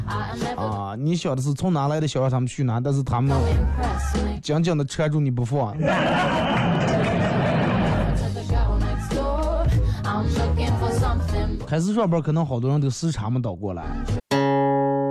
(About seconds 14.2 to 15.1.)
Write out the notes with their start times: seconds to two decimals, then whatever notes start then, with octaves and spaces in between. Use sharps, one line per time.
14.31 C#3 A5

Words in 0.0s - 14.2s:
啊，你想的是从哪来的小孩他们去哪，但是他们紧紧的缠住你不放。开始上班可能好多人都时差没倒过来，